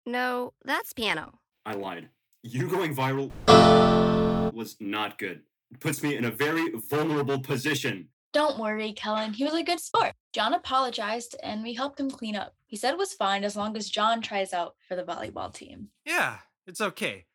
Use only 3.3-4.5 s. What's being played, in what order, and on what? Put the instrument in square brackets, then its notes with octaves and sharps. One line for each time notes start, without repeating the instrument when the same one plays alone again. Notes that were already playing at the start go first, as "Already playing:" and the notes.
[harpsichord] F2 C3 F3 A3 D4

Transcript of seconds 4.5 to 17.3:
was not good. It puts me in a very vulnerable position. Don't worry, Kellen. He was a good sport. John apologized and we helped him clean up. He said it was fine as long as John tries out for the volleyball team. Yeah, it's okay.